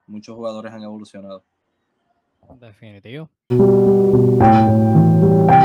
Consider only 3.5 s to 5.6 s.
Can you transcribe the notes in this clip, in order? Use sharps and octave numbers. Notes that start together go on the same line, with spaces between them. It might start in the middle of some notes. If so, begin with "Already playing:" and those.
Already playing: B2
G3
G3
B2
A2 G5
A2
E3
G3
C3 G5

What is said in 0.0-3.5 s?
Muchos jugadores han evolucionado. Definitivo,